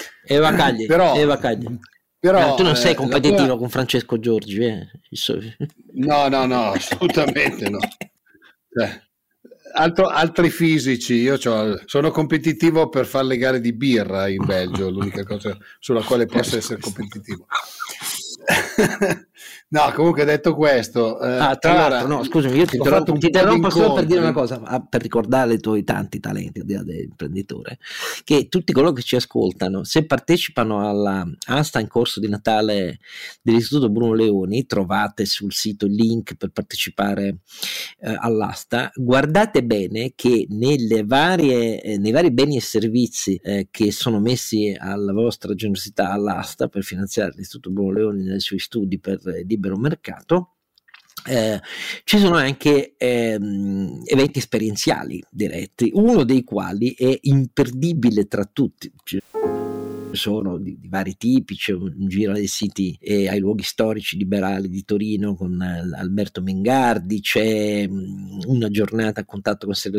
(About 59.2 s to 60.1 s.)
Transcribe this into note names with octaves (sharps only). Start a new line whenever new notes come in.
A4
G#2 F3 A3 C4 F4 G#4